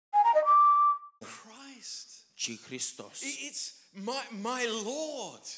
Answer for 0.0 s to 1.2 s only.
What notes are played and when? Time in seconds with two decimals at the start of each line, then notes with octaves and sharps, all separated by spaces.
0.14 G#5
0.24 A#5
0.35 D#5
0.45 D6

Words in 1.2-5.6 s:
Christ. ci Hristos. I- It's my, my Lord.